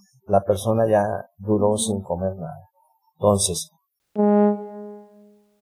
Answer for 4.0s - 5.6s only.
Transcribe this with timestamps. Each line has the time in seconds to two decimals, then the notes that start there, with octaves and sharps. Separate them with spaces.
4.16 G#3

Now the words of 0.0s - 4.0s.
la persona ya duró sin comer nada. Entonces,